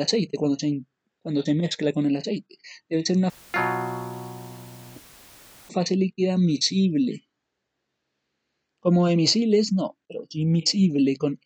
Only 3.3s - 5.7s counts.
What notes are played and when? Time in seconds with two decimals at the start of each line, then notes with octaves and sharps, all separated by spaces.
3.54 B2 F#3 F4